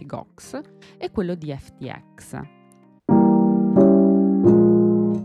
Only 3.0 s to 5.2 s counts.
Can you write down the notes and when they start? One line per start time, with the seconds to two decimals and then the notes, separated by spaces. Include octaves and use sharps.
3.09 E3 G3 A#3
3.76 G3 C#4 E4 G4 C#5
4.44 A#2 F3 G#3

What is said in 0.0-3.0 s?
Gox e quello di FTX.